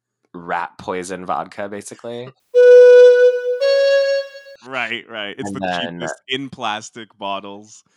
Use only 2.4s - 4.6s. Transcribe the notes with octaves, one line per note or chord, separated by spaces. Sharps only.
B4
C#5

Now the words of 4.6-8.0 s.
right, right. It's and the then- cheapest in plastic bottles.